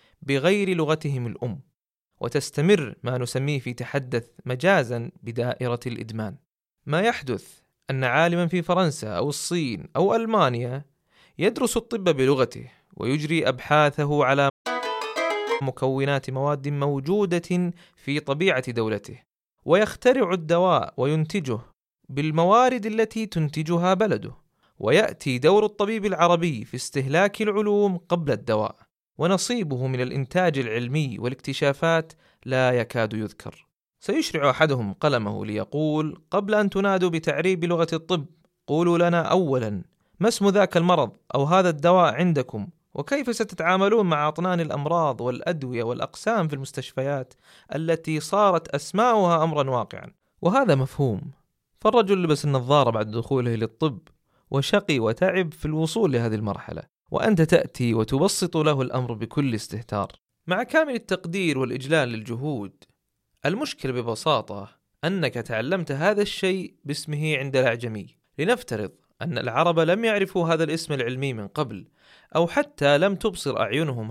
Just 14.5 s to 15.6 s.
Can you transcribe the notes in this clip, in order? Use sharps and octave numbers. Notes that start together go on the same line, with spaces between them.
B3 E4
A4 B4
A4 D#6
E4 C5 D#5 E5
G#4
C4 A#4 C6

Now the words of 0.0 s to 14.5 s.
بغير لغتهم الأم، وتستمر ما نسميه في تحدث مجازا بدائرة الإدمان. ما يحدث أن عالما في فرنسا أو الصين أو ألمانيا يدرس الطب بلغته ويجري أبحاثه على